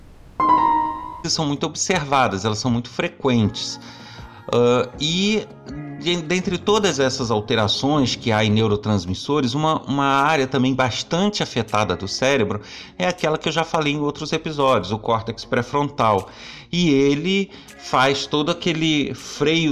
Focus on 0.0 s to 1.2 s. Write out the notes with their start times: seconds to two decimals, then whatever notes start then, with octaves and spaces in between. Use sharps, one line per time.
0.40 C6
0.49 B5
0.58 A#5